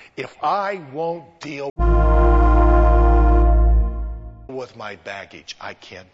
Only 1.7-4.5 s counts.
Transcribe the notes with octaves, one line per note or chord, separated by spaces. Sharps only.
A1 D#3 F4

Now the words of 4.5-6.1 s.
with my baggage. I can't